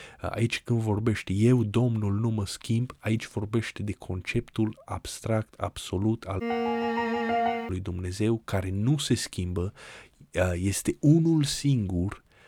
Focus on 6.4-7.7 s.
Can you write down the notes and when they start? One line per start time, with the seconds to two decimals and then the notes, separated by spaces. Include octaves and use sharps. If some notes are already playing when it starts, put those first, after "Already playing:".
Already playing: A#3
6.50 F#5
6.66 G#5
6.82 G#5
6.97 A#5
7.13 G#5
7.29 F5
7.46 F#5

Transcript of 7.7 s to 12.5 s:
lui Dumnezeu, care nu se schimbă, este unul singur